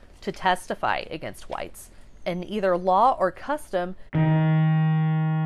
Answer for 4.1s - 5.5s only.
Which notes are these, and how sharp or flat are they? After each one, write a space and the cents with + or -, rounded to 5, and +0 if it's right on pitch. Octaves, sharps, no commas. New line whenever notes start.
D#3 +20